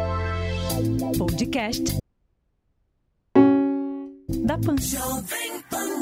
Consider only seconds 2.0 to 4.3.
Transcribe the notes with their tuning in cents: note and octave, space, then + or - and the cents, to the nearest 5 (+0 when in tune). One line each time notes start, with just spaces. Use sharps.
C#4 +0 F#4 +45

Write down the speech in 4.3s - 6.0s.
da Pan.